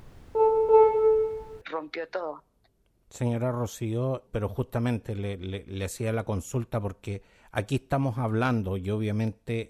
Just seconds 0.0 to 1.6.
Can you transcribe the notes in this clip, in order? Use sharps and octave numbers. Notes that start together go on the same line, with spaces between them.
A4
A4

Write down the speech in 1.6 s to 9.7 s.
rompió todo. Señora Rocío, pero justamente le, hacía la consulta porque aquí estamos hablando y obviamente